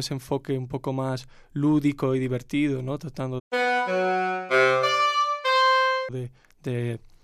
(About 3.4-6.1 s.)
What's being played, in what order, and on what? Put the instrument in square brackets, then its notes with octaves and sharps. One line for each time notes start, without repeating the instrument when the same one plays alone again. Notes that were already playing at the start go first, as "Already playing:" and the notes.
[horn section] B3
F#3
C3
D5
C5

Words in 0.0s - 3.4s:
ese enfoque un poco más lúdico y divertido, ¿no? Tratando